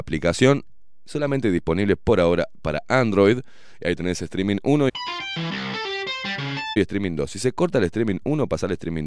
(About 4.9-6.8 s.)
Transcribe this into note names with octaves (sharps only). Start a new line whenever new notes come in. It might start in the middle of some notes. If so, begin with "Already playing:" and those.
B5
F4
G5
E3
C2
A4
G4
C5
G3
C#3
A5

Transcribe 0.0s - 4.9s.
aplicación, solamente disponible por ahora para Android, y ahí tenés streaming 1